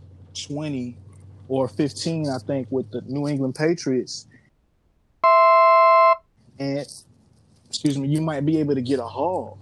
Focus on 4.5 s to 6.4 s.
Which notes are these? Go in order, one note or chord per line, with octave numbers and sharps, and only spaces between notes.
E5 C6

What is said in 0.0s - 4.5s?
twenty or fifteen, I think, with the New England Patriots,